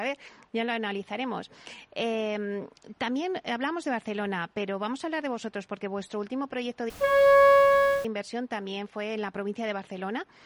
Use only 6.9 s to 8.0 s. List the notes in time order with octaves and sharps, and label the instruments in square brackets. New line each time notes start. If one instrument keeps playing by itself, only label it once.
[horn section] C#5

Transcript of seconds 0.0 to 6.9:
ver, ya lo analizaremos. Eh, también hablamos de Barcelona, pero vamos a hablar de vosotros porque vuestro último proyecto de